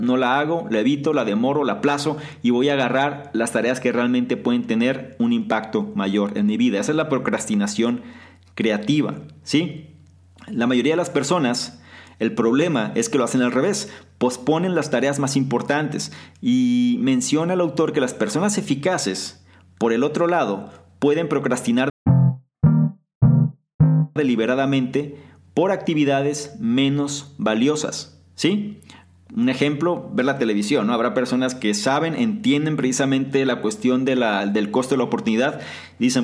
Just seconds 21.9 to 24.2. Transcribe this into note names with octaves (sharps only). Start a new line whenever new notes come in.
C3 F3 C4
D#3 G3 A#3
C3 D#3 G3 A#3
D#3 C4